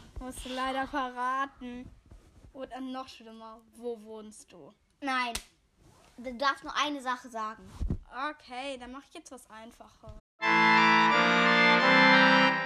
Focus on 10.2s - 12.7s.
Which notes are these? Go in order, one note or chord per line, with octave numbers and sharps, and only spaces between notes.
E3 A3 E4 A5 C6
A#5 D6
F3 A#3 D4 A#5 D6
A5 C6
E3 G3 C4 A5 C6
G5 A#5